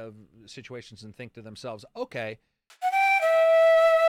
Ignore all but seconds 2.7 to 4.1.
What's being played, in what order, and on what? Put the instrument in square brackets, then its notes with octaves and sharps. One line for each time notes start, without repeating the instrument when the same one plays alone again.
[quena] F#5
G5
E5